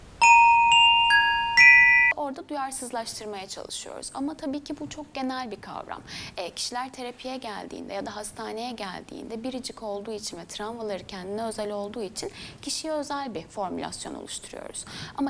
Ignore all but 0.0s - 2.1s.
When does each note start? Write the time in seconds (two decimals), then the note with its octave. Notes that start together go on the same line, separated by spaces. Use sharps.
0.22 A#5 D#7
0.72 F7
1.10 G#6
1.57 B6 D7 D#7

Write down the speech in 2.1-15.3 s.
orada duyarsızlaştırmaya çalışıyoruz. Ama tabii ki bu çok genel bir kavram. E, kişiler terapiye geldiğinde ya da hastaneye geldiğinde biricik olduğu için ve travmaları kendine özel olduğu için kişiye özel bir formülasyon oluşturuyoruz. Ama